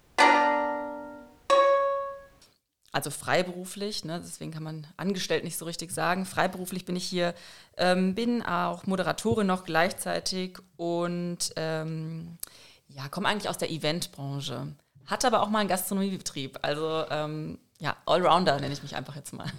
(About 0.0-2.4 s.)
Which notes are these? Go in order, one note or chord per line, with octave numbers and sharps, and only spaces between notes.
B3 D4 A#4
C#5